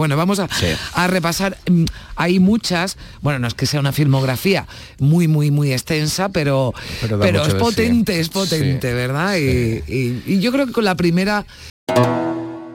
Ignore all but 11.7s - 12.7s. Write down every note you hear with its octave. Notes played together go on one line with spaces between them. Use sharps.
F#2
B2
E2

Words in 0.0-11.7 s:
Bueno, vamos a, a repasar, mm, hay muchas, bueno, no es que sea una filmografía muy, muy, muy extensa, pero, Pero es sí. potente, es potente, Sí, ¿verdad? Y, y- y yo creo que con la primera...